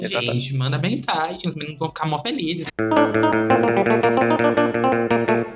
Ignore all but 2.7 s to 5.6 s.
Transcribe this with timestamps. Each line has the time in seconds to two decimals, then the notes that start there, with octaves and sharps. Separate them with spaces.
2.79 A2
2.91 D#4
2.97 A2 D4
3.14 A2
3.23 D#4
3.33 A2
3.50 A#2 C4
3.63 A#3
3.68 A#2
3.77 G3
3.86 A#2 A3
4.03 A#2 A#3
4.17 C4
4.21 A#2
4.30 D#4
4.39 A#2 D4
4.57 A#2 D4
4.74 A#2
4.84 C4
4.92 A#2
5.11 A#2 A#3
5.28 A#2 A3